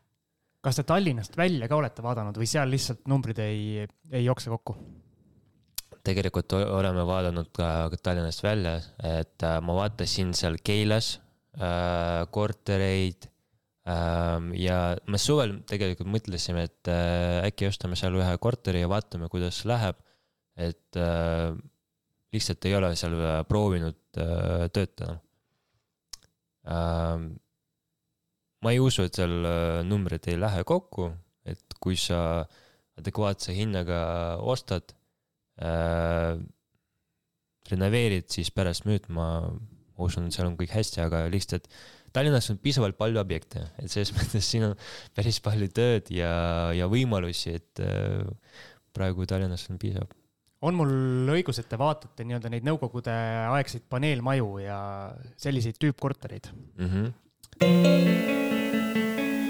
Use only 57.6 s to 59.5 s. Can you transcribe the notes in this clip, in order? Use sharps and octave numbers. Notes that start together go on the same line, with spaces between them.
F3 B4 C#5
C#4 C5 D5
A3
C#4
A3
A3
A3
C#4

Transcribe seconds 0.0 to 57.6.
kas te Tallinnast välja ka olete vaadanud või seal lihtsalt numbrid ei, ei jookse kokku? Tegelikult oleme vaadanud ka Tallinnast välja, et äh, ma vaatasin seal Keilas Äh, kortereid. Ähm, ja me suvel tegelikult mõtlesime, et äh, äkki ostame seal ühe korteri ja vaatame, kuidas läheb. et äh, lihtsalt ei ole seal proovinud töötada. Ähm, ma ei usu, et seal numbrid ei lähe kokku, et kui sa adekvaatse hinnaga ostad äh,, renoveerid, siis pärast müüd, ma usun, et seal on kõik hästi, aga lihtsalt Tallinnas on piisavalt palju objekte, et selles mõttes siin on päris palju tööd ja, ja võimalusi, et äh, praegu Tallinnas on piisav. on mul õigus, et te vaatate nii-öelda neid nõukogude aegseid paneelmaju ja selliseid tüüppkortereid mm? -hmm.